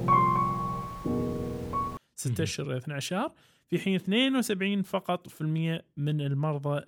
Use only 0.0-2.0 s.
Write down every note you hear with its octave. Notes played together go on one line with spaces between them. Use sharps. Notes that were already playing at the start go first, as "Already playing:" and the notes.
Already playing: C2 A#2 F3
C#6
C6
C#6
F#1 E2 B2
C#6